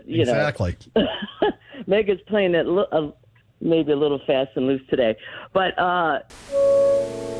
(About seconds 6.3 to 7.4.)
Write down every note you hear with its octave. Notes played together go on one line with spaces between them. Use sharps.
A#2 A3 C#4 C#5